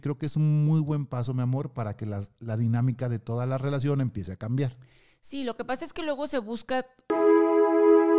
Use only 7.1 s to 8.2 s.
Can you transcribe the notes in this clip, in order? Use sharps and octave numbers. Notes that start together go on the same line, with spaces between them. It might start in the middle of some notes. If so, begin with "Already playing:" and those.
Already playing: E4 G#4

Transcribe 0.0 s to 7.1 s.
Creo que es un muy buen paso, mi amor, para que la, dinámica de toda la relación empiece a cambiar. Sí, lo que pasa es que luego se busca,